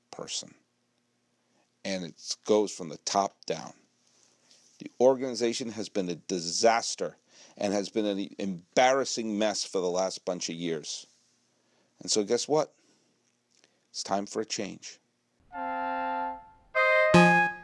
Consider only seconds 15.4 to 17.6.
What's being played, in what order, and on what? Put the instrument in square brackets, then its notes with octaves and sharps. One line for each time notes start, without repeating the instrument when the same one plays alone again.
[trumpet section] C4 F5 A5
[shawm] C5 [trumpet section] D#5
[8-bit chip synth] F3 [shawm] G#5